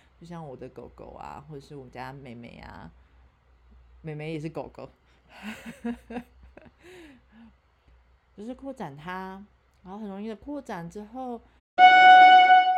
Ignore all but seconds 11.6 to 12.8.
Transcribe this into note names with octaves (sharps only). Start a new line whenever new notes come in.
F#5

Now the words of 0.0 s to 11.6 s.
就像我的狗狗啊，或者是我家妹妹啊，妹妹也是狗狗。就是扩展它，然后很容易的扩展之后，